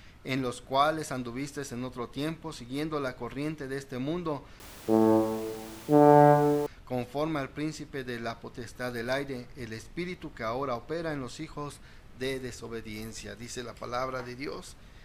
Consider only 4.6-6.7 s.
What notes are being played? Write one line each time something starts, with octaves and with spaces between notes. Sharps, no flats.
A2
D3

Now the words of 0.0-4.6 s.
en los cuales anduvisteis en otro tiempo, siguiendo la corriente de este mundo,